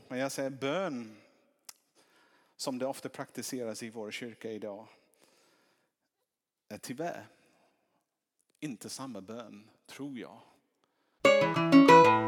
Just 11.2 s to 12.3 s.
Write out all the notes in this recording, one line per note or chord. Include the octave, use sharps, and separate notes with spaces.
G#3 C#5
E3
E3
C#4
E3 B4
A2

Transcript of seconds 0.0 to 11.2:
Men jag säger bön som det ofta praktiseras i vår kyrka idag är tyvärr inte samma bön, tror jag,